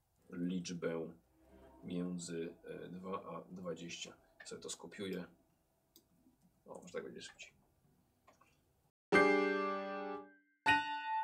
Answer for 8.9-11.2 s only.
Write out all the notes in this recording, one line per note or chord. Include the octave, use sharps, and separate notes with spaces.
G3 D4 G#4 D6 G6 C7
A5 F#6 A#6 D#7 F7